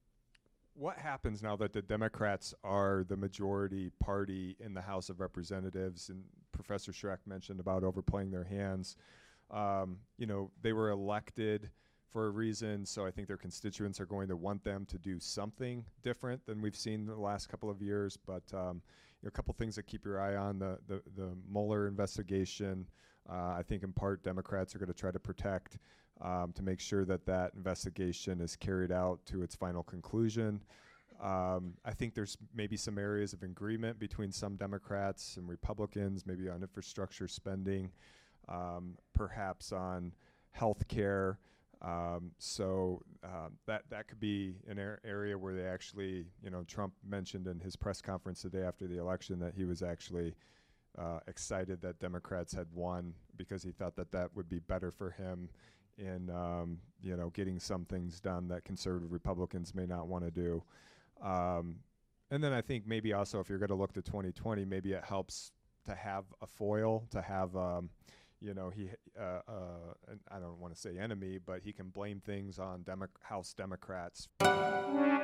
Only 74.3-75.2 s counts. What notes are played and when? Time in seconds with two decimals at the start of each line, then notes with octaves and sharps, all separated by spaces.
74.40 G3 F#5
74.86 C#4 D4